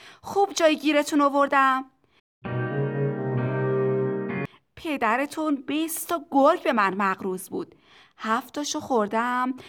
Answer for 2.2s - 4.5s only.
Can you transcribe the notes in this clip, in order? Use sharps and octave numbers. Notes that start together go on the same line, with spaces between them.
B2 G3 A#3 D#4
C#3
C#3
C3
B2
C3 G3 A#3 D#4
C#3 F#3 C#4 F4